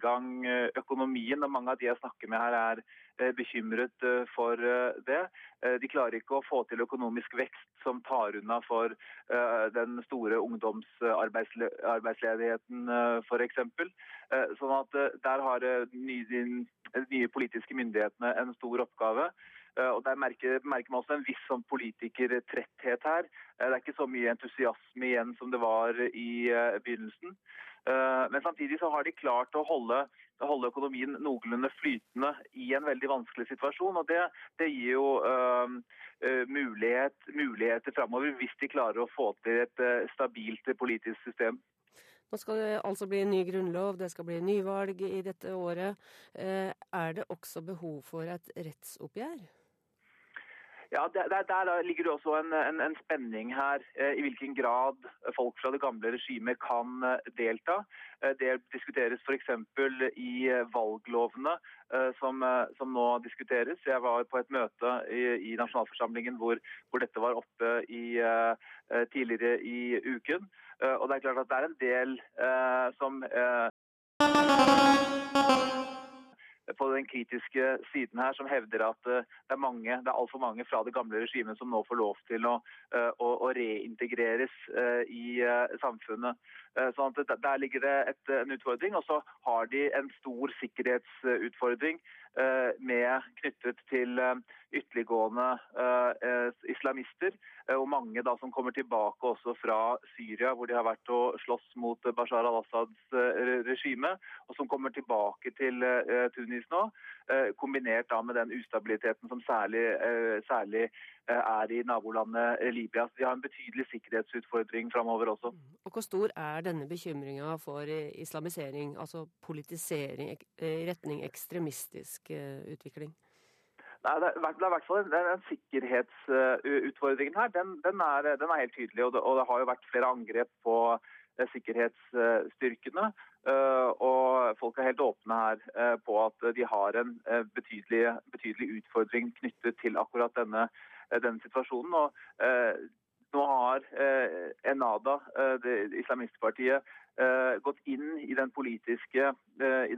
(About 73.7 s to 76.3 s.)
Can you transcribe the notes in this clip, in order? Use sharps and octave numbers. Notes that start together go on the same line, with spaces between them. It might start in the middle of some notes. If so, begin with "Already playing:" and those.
D4
D4
C#4
C4
C#4
C#4
C#4
C4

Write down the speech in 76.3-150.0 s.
på den kritiske siden her som hevder at det er mange, det er altfor mange fra det gamle regimet som nå får lov til å, å, å reintegreres i samfunnet. Sånn at Der ligger det et, en utfordring. Og så har de en stor sikkerhetsutfordring med knyttet til ytterliggående islamister. Og mange da som kommer tilbake også fra Syria, hvor de har vært og slåss mot Bashar al-Assads regime. Og som kommer tilbake til Tunis nå, eh, kombinert da med den ustabiliteten som særlig, eh, særlig eh, er i nabolandet Libya. Så de har en betydelig sikkerhetsutfordring framover også. Mm. Og Hvor stor er denne bekymringa for islamisering, altså politisering i retning ekstremistisk utvikling? Nei, det, er, i hvert fall den sikkerhetsutfordringen her. Den, den, er, den, er, helt tydelig. Og det, og det, har jo vært flere angrep på sikkerhetsstyrkene. Eh, og folk er helt åpne her eh, på at de har en eh, betydelig, betydelig utfordring knyttet til akkurat denne, denne situasjonen. Og nå har Enada, det islamistpartiet, gått inn i den politiske, i